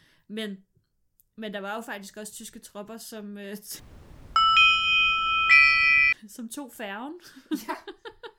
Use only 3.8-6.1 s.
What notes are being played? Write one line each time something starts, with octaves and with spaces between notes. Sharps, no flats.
E6
D#7 G7
B6 D7 D#7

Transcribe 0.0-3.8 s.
men, men der var jo faktisk også tyske tropper, som, øh,